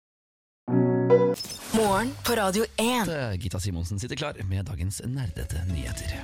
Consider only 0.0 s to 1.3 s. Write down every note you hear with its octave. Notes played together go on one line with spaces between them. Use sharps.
B2 F#3 C#4
B4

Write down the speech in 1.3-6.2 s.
Morgen på Radio 1. Gita Simonsen sitter klar med dagens nerdete nyheter.